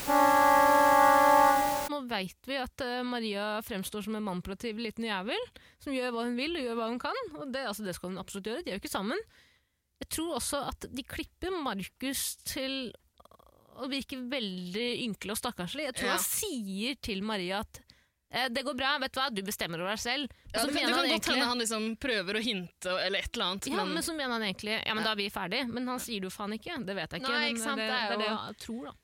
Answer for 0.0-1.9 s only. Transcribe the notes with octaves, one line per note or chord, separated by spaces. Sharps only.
C#4 D4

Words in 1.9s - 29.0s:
nå veit vi at eh, Maria fremstår som en manipulativ liten jævel som gjør hva hun vil og gjør hva hun kan. Og det, altså, det skal hun absolutt gjøre, de er jo ikke sammen. Jeg tror også at de klipper Markus til å virke veldig ynkelig og stakkarslig. Jeg tror Ja. han sier til Maria at eh, det går bra, vet du hva, du bestemmer over deg selv. Ja, så det, kan- godt egentlig- hende han liksom prøver å hinte eller et eller annet. ja, men, så mener han egentlig Ja, men da er vi ferdig. Men han sier det jo faen ikke. Det vet jeg ikke. Nei, men ikke sant, Det, det er det er det jeg tror, da.